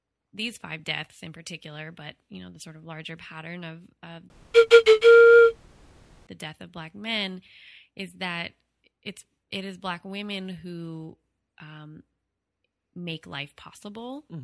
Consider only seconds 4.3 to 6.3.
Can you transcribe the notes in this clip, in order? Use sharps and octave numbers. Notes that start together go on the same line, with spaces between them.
A#4
A#4
A4
A#4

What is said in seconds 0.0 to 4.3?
these five deaths in particular but you know the sort of larger pattern of of